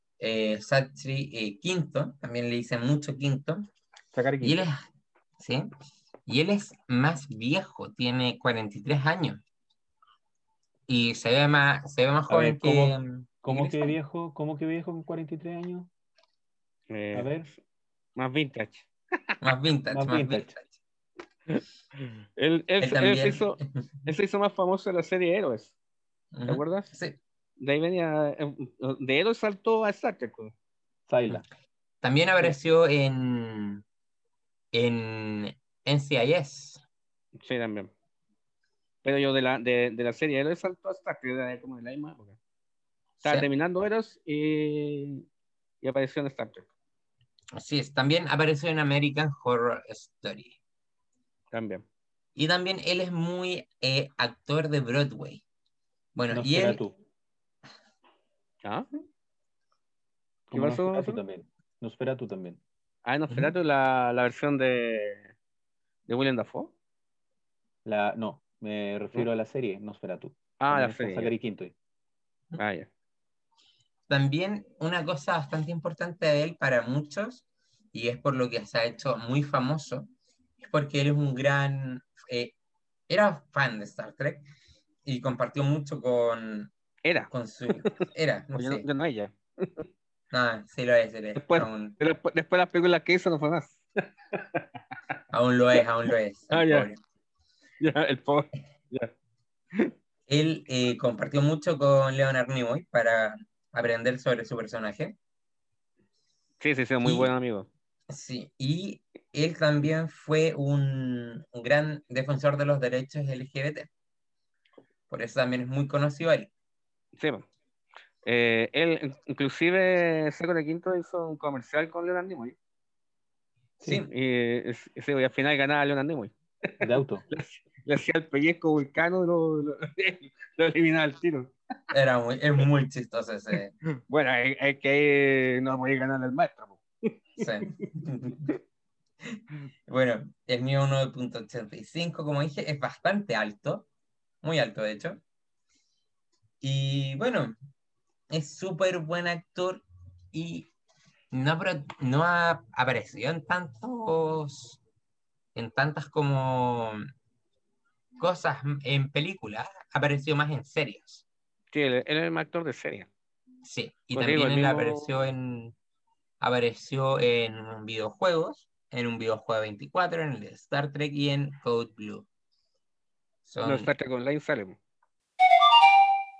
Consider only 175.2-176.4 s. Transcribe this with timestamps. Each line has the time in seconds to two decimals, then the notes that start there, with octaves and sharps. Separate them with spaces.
175.39 F#5
175.50 F5
175.60 D6
175.71 A#5
175.81 G5